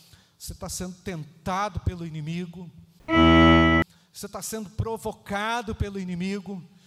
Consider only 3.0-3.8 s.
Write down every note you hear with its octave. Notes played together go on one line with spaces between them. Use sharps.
E2 E4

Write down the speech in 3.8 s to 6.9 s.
Você está sendo provocado pelo inimigo.